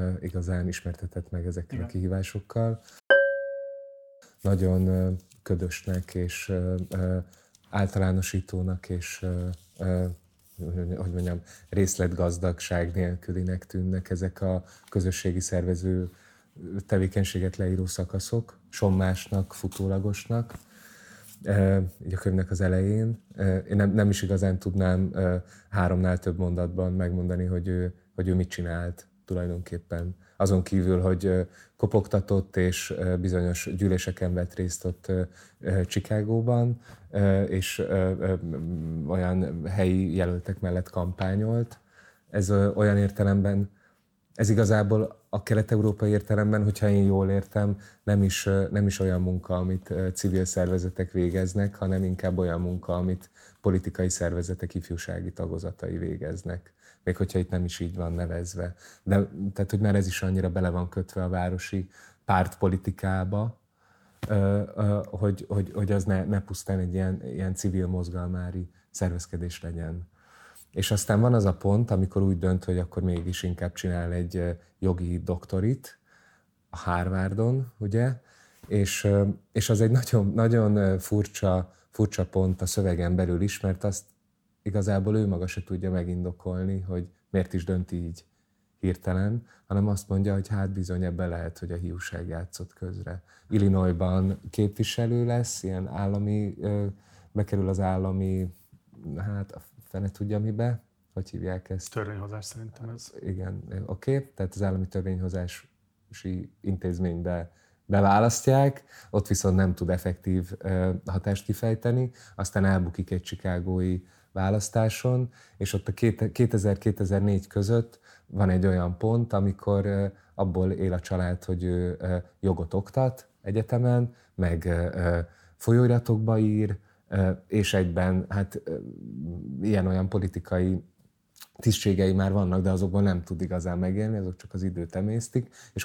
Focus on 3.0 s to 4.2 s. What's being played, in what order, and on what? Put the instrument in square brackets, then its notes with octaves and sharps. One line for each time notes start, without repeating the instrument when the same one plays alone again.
[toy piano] C#5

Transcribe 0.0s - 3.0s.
igazán ismertetett meg ezekkel Igen. a kihívásokkal.